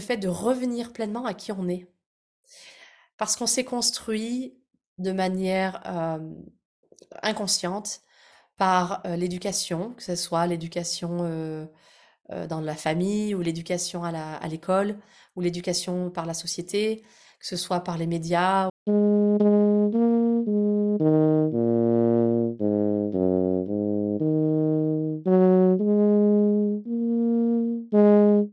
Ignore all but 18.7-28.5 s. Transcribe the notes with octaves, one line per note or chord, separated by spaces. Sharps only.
G#3
G#3
A#3
G#3
D#3
A#2
G#2
F#2
G#2
D#3
F#3
G#3
A#3
G#3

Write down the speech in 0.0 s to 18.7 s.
fait de revenir pleinement à qui on est. Parce qu'on s'est construit de manière euh, inconsciente par l'éducation, que ce soit l'éducation dans la famille ou l'éducation à l'école ou l'éducation par la société, que ce soit par les médias